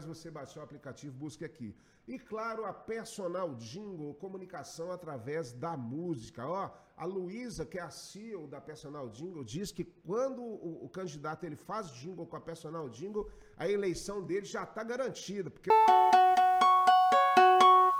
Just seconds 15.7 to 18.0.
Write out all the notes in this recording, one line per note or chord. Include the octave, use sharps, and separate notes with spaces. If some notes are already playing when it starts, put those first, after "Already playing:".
Already playing: A4
F#4
F#4
F#4
C#6
F#5
C#5
F#4
C#6